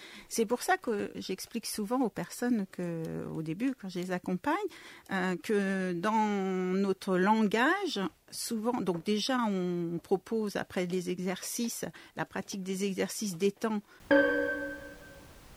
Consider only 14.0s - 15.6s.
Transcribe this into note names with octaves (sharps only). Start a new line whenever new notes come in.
D4 B4 C#5 G6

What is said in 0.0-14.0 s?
C'est pour ça que j'explique souvent aux personnes que, au début, quand je les accompagne, euh, que dans notre langage, souvent, donc déjà, on propose après les exercices, la pratique des exercices d'étang,